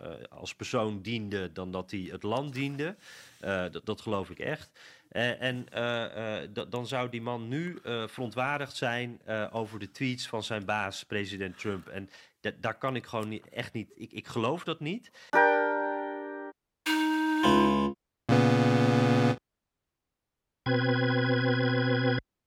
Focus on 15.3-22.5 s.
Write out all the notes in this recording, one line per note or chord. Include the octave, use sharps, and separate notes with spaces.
D4 G4 A#4 G5
D#4
C#2 E4 F4
A#2 C#3 B3
B2 C4 B4 G#6